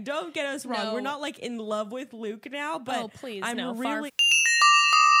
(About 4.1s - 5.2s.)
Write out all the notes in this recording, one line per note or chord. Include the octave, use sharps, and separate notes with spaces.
F7
E7
A#6
D6
D#6